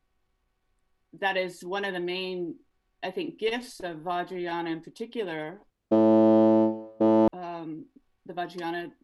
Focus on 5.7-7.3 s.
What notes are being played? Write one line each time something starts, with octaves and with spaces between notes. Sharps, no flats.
A2
A2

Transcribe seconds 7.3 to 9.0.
Um, the Vajrayana